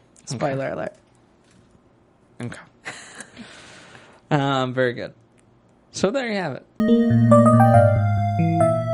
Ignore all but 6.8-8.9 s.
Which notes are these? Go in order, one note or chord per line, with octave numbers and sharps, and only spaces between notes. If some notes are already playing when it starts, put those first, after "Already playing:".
Already playing: A3 D#5
A#3
A#2
A#3 D5
D#5
A#2
G5
G#2 F5
G#2
G#2
E3
A#2 E5